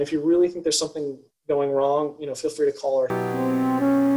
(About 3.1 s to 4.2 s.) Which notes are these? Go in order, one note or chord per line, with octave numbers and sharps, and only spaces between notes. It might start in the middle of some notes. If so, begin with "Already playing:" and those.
Already playing: B2 F#3 B3 E4 G4
C4
C#4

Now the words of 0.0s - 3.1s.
If you really think there's something going wrong, you know, feel free to call our